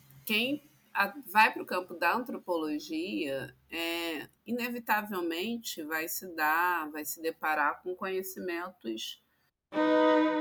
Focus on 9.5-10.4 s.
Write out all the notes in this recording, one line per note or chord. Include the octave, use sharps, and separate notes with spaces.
D#4 B4